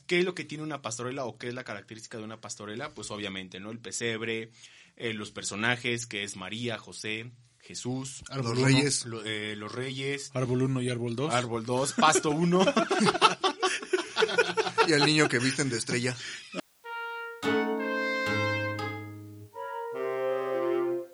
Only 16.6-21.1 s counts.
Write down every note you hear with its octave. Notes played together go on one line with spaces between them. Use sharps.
A#4
A3 C#4 D#4 F#5
C5
G#2
G#4
A#4 C#5 A#5 B5
C3 C5
G#4 C#5 D5
F4